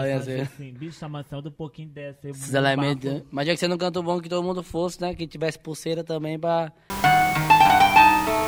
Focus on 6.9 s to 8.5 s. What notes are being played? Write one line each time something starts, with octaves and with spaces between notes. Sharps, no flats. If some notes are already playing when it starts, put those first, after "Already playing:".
Already playing: G3
D#3 F#5
D#3
A5
G5
G2 F#5
G5
D#4 A5
A3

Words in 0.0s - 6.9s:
Ah, ia ser assim, bicho, a mansão do Pouquinho ser Esses elementos. bafo. Mas já que você não canta bom que todo mundo fosse, né? Que tivesse pulseira também pra